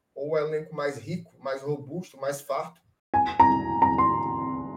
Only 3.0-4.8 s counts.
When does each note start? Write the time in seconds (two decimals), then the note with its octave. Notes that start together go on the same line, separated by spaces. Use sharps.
3.14 G#5
3.40 A#5
3.82 A#5
3.98 C6